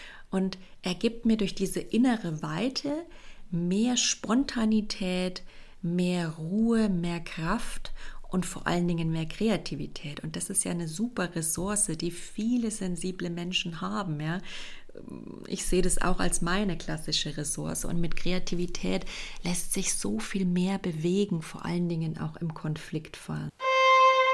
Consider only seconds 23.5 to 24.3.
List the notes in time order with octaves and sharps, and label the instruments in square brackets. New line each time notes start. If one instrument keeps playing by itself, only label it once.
[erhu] C5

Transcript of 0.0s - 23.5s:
Und er gibt mir durch diese innere Weite mehr Spontanität, mehr Ruhe, mehr Kraft und vor allen Dingen mehr Kreativität. Und das ist ja eine super Ressource, die viele sensible Menschen haben. Ja? Ich sehe das auch als meine klassische Ressource. Und mit Kreativität lässt sich so viel mehr bewegen, vor allen Dingen auch im Konfliktfall.